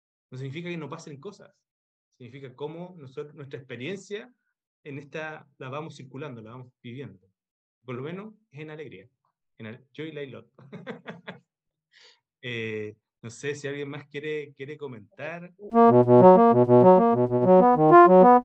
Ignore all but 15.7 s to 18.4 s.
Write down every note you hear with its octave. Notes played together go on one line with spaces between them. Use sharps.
A#3
B2
B2
F#3
A#3
B2
B2
F#3
A#3
B2
B2
F#3
B3
D#3
F4
F#3
B3